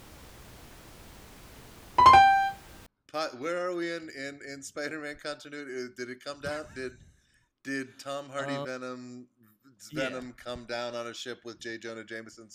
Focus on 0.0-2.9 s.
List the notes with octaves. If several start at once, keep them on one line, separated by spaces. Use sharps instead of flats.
B5
C6
G5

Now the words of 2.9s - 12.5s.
Pot, where are we in, in, in Spider-Man continuity? Uh, Did it come down? Did did Tom Hardy Uh, Venom yeah. Venom come down on a ship with J. Jonah Jameson's